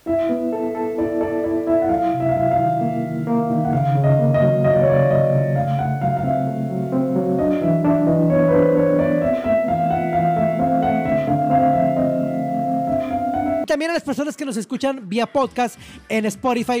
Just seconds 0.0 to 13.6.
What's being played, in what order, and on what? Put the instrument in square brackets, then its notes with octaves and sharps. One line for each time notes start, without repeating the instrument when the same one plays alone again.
[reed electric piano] E4 [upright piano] E5
[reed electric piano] B3
A4
A4
[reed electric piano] E4 [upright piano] D5
[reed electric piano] A4 [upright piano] D5
[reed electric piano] E4 [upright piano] D5
[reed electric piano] E4 [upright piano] E5
[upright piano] F#5
[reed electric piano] F#3 [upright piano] F5
[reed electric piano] C3
[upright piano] E5
F5
[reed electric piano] F#3 [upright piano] E5
[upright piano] F5
[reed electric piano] D#3
A#3
D#3
A#3
D#3
[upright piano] F#5
[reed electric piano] C#3 [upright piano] F5
[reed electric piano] C#3
[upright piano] D#5
[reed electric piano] A#3
[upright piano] D#5
[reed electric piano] F#3
[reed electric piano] F#3 [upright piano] D#5
[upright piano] D5
C#5
[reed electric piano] C#3 [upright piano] D5
[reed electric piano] F#3 [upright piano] D#5
[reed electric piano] C#3
[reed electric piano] A3 [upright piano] F5
[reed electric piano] A3 [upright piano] F#5
[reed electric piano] F#3 [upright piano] F5
[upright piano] F5
[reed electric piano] C4 [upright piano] E5
[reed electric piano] A3
F#3
C4
F#3
[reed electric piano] D4 [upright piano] D#5
[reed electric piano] E3 [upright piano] E5
[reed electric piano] D4 [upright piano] E5
[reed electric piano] E3 [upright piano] D#5
[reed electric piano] B3 [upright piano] C#5
[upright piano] B4
[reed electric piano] D4 [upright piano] C5
[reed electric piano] D4 [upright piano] C#5
[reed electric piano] B3 [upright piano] D5
[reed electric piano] C4 [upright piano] E5
[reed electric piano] A3 [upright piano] E5
[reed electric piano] E3 [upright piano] F5
[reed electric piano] F4 [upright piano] F#5
[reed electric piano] E3 [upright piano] F5
[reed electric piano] A3 [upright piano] E5
[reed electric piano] C4 [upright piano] F5
[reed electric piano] A3 [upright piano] F#5
[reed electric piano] D3 [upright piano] E5
[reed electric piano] D3 [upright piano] F5
[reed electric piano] C4 [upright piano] F5
[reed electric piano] F3 [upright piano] E5
[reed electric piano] C4 [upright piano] D#5
[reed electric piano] A3
A3
C4
[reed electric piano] D4 [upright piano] E5
[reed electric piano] B3 [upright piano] F5
[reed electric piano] D4 [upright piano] F#5
[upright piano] E5